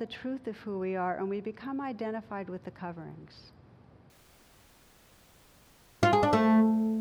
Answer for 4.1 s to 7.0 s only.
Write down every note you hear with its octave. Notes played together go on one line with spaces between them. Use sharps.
F4
G#4
D4
A3